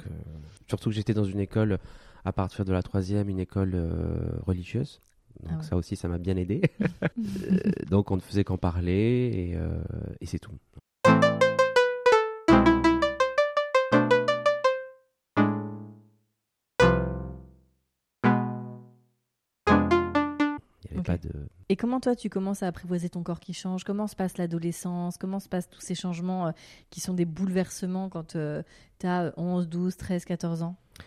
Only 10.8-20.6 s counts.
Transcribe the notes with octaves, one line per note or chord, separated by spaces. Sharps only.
A2 E3 A3 C4 C5
D5
C5
C5
B4
B4
A4
C2 B2 G#3 C4 E4
E4
E4
D5
C5
D5
D5
C5
B2 A3 D4 C5
B4
D5
D5
C5
A2 G#3 D4
C2 C3 F3 B4
B2 G#3 B3
F2 C3 G#3 B3 D4 G#4
F4
D4
D4